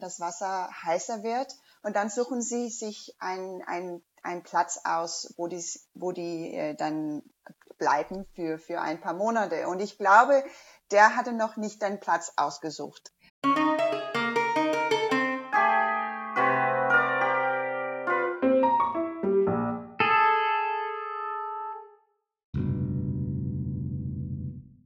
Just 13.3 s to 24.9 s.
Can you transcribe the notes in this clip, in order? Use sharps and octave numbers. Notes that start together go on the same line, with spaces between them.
C#4
D#4
E5
G#4
A#3
A#4
D#4
A#4
A4
C4
A3 G4 G#4 G#5
C3 C4 F#4 B4
A#4 D5
G4
F4 B4
C4
A#5
C#6
E4
G3
A#1
G#4 A4
F1 C#2 G2 B2